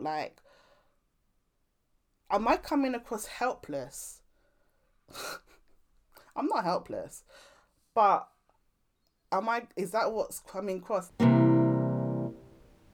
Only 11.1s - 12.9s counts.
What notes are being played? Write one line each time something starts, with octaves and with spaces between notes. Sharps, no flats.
C3 E3 G3 A#3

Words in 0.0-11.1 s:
Like am i coming across helpless? I'm not helpless but am i is that what's coming across?